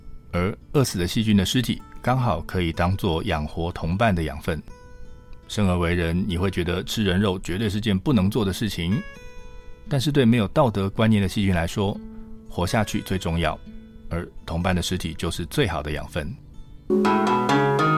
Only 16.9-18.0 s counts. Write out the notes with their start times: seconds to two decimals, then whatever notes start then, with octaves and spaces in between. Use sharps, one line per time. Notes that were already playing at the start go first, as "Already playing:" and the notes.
Already playing: G#3 C#4 F#4
17.05 A2
17.27 B2
17.49 C#3
17.79 D#3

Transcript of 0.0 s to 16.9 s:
而饿死的细菌的尸体刚好可以当做养活同伴的养分。生而为人，你会觉得吃人肉绝对是件不能做的事情，但是对没有道德观念的细菌来说，活下去最重要，而同伴的尸体就是最好的养分。